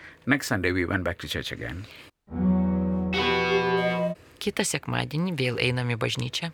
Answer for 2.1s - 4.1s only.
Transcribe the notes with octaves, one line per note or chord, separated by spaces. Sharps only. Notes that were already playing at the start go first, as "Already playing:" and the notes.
E2 F#3
F3 F#4 G4 B4
D#5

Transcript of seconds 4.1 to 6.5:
Kitą sekmadienį vėl einam į bažnyčią.